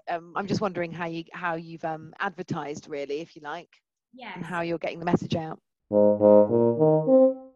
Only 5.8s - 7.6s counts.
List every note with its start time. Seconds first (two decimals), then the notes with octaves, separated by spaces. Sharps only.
5.92 G#2
6.20 G#2
6.49 A#2
6.78 D#3
7.07 C4